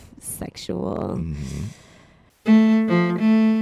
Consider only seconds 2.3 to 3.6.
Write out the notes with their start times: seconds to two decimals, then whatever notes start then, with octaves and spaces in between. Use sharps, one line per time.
2.46 A3
2.88 F3
3.19 A3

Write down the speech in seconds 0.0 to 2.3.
sexual Mhm.